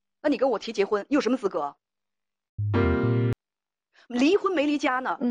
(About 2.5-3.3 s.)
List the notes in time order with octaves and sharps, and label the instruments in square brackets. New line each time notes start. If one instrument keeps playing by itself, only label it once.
[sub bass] G#2
[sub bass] G2 [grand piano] C3 G3 A#3 F4
[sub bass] E2
A#2